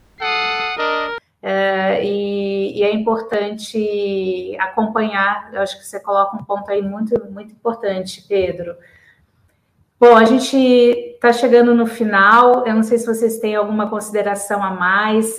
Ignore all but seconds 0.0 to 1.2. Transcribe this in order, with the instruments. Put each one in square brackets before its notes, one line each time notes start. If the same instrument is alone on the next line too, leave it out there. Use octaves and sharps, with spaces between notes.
[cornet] A4 [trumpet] F#5 [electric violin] D#6 C7
[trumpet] D4 [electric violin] A#4 [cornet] D#5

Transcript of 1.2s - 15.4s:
é, e, e, é importante acompanhar. Eu acho que você coloca um ponto aí muito, muito importante, Pedro. Bom, a gente está chegando no final. Eu não sei se vocês têm alguma consideração a mais.